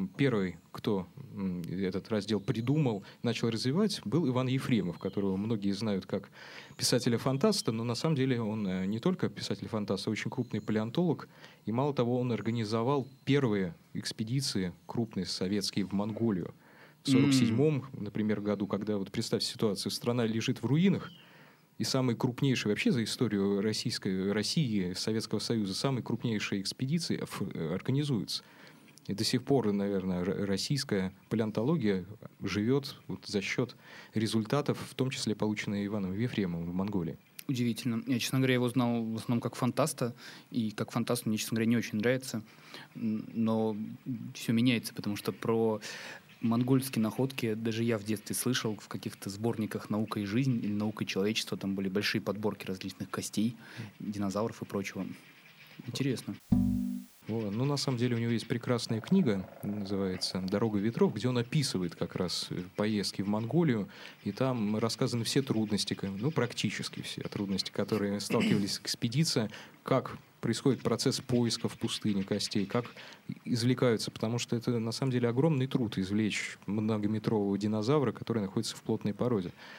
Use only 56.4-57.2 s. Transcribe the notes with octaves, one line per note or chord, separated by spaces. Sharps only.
B1 A2 G3 B3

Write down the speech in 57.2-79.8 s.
Вот. Ну, на самом деле, у него есть прекрасная книга, называется «Дорога ветров», где он описывает как раз э, поездки в Монголию, и там рассказаны все трудности, ну, практически все трудности, которые сталкивались с экспедицией, как происходит процесс поиска в пустыне костей, как извлекаются, потому что это на самом деле огромный труд извлечь многометрового динозавра, который находится в плотной породе.